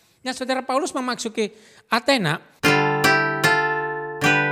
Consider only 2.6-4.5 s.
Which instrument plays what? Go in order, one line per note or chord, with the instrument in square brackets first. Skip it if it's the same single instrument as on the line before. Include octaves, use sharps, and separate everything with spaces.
[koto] D3 G3 F4 A4
E4 G4
F4 A4
D3 G3 G4 B4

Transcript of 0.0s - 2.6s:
Nah, Saudara Paulus memasuki Athena,